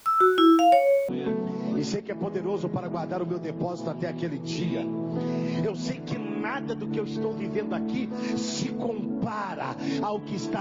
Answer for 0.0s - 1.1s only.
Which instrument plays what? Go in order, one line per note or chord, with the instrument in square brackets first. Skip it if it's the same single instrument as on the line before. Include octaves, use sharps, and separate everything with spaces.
[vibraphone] E6
F#4
E4
F5
C#5